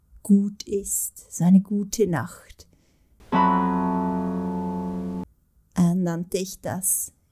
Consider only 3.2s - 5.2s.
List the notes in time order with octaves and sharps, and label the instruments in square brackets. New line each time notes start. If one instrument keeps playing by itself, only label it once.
[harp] F2 F#3 E5 B5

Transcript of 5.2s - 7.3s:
äh, nannte ich das.